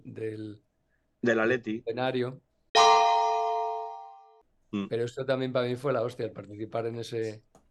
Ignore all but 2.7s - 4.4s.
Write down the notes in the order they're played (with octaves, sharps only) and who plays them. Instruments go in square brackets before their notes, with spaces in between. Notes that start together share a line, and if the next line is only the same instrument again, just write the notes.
[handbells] A4 F5 G5 A#5 C6 D6